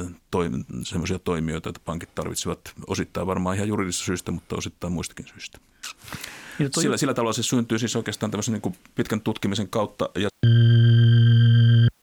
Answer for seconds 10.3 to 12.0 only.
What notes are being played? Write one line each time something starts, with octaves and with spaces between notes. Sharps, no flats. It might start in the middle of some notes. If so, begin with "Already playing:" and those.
A#2 G6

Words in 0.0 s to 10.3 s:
semmoisia toimijoita, että pankit tarvitsivat osittain varmaan ihan juridisista syistä, mutta osittain muistakin syistä. Niin sillä, sillä tavalla se syntyy siis oikeastaan tämmöisen niin kuin pitkän tutkimisen kautta ja